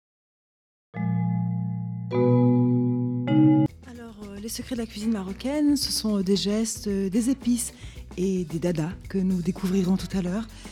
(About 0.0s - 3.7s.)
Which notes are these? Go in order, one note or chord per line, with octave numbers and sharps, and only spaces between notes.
A#2 F3 G#3
B2 G#3 B3 F#4 B4
C#3 G#3 D#4